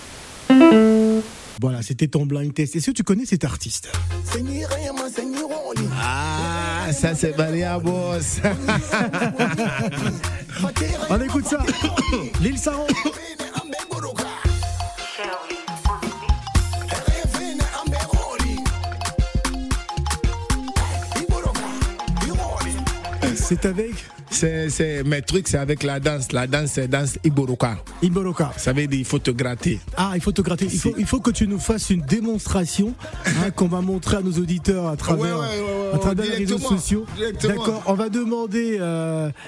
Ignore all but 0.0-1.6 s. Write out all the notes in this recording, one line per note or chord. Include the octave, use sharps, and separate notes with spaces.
C4
E4
A3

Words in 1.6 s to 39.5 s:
Voilà, c'était ton blind test. Est-ce que tu connais cet artiste? Ah, ça c'est Maria Boss. On écoute ça. L'île Saron. C'est avec c'est, mes trucs, c'est avec la danse. La danse, c'est danse Iboroka. Iboroka. Ça veut dire il faut te gratter. Ah, il faut te gratter. Il faut, il faut que tu nous fasses une démonstration hein, qu'on va montrer à nos auditeurs à travers, Ouais, ouais, ouais, ouais, à travers les réseaux sociaux. D'accord. On va demander euh,